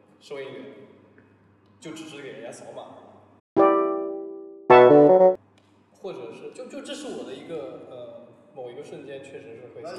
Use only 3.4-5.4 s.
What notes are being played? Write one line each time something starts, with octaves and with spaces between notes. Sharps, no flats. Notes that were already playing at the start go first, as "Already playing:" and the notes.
E4 G4 D5
B2 F#4 B4 E5 A5 C#6
D3
F#3
F#3